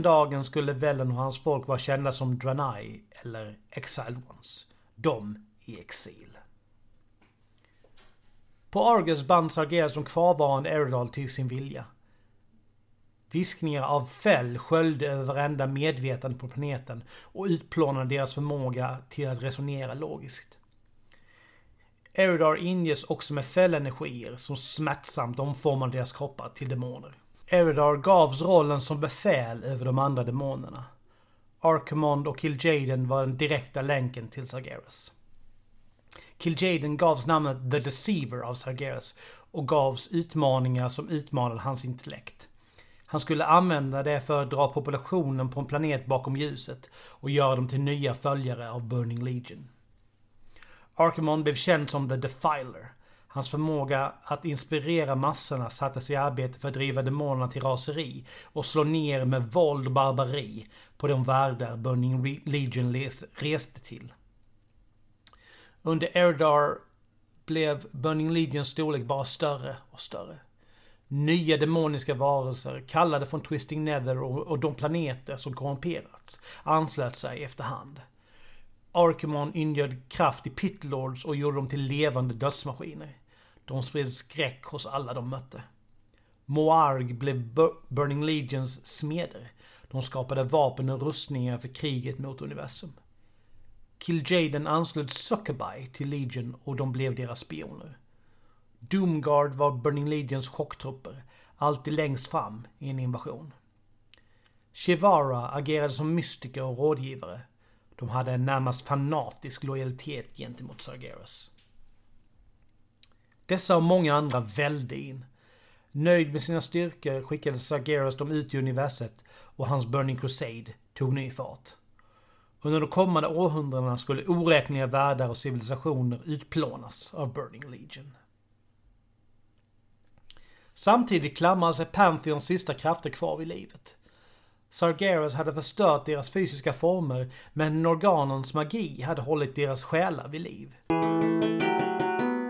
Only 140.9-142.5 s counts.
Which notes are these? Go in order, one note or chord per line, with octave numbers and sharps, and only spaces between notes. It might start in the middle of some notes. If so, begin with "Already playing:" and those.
Already playing: E3 G#4
A3
A3
A3
F#3 G4
F#3
F#3
B3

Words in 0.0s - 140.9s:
dagen skulle Velen och hans folk vara kända som Draenei eller Exiled Ones. De i exil. På Argus band Sargeras de kvarvarande Eridal till sin vilja. Viskningar av fäll sköljde över varenda medvetande på planeten och utplånade deras förmåga till att resonera logiskt. Eridar inges också med fällenergier som smärtsamt omformar deras kroppar till demoner. Eridar gavs rollen som befäl över de andra demonerna. Archimond och Kil'jaeden var den direkta länken till Sargeras. Kil'jaeden gavs namnet The Deceiver av Sargeras och gavs utmaningar som utmanade hans intellekt. Han skulle använda det för att dra populationen på en planet bakom ljuset och göra dem till nya följare av Burning Legion. Archimon blev känd som The Defiler. Hans förmåga att inspirera massorna sattes i arbete för att driva demonerna till raseri och slå ner med våld och barbari på de världar Burning Legion reste till. Under Erdar blev Burning Legions storlek bara större och större. Nya demoniska varelser, kallade från Twisting Nether och, de planeter som korrumperats, anslöt sig efterhand. Arkemon ingöd kraft i Pitlords och gjorde dem till levande dödsmaskiner. De spred skräck hos alla de mötte. Moarg blev Burning Legions smeder. De skapade vapen och rustningar för kriget mot universum. Kil'jaeden anslöt Suckerby till Legion och de blev deras spioner. Doomguard var Burning Legions chocktrupper, alltid längst fram i en invasion. Shivara agerade som mystiker och rådgivare. De hade en närmast fanatisk lojalitet gentemot Sargeras. Dessa och många andra välde in. Nöjd med sina styrkor skickade Sargeras dem ut i universet och hans Burning Crusade tog ny fart. Under de kommande århundradena skulle oräkneliga världar och civilisationer utplånas av Burning Legion. Samtidigt klamrade sig Pantheons sista krafter kvar vid livet. Sargeras hade förstört deras fysiska former, men Norganons magi hade hållit deras själar vid liv.